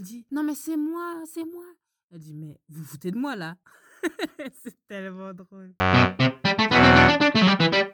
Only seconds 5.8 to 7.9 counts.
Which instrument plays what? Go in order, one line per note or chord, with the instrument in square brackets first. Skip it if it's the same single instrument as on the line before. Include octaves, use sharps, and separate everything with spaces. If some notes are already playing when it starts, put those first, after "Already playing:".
Already playing: [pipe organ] F#2
[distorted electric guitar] B2
C3
G3
A3
[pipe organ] E2 B2 F#3 [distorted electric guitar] B3
[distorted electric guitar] C4
D4
D4
D4
A3
F#3
G3
E3
G3